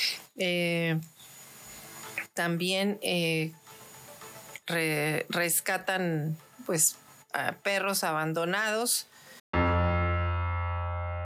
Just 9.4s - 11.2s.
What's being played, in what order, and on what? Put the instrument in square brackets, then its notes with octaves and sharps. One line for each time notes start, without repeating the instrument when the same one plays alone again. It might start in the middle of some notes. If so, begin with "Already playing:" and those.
[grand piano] F2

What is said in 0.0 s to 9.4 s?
Eh, también eh, rescatan pues perros abandonados.